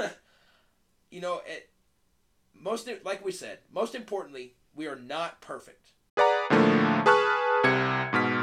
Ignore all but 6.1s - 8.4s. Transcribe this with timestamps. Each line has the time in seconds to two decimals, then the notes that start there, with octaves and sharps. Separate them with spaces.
6.17 G#4 B4 D5 F#5 A#5
6.50 A2 D3 F3 A3 A#3
7.06 G#4 B4 A5 C#6 F6 F#6
7.63 C2 C3 G#6 C#7
8.13 G#2 B2 F6 B6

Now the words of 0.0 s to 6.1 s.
you know, it, most like we said, most importantly, we are not perfect.